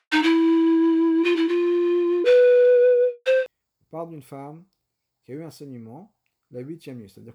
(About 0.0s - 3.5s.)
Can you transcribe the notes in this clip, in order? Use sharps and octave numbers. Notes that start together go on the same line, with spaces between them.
D#4
E4
F4
E4
F4
B4
C5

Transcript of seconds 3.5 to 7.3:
On parle d'une femme qui a eu un saignement la huitième nuit. C'est-à-dire